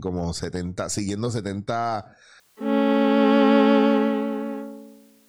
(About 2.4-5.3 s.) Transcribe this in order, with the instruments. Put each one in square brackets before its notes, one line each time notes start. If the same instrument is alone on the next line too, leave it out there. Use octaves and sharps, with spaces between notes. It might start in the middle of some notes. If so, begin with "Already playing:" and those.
[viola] A3 C#4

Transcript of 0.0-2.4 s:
como 70, siguiendo 70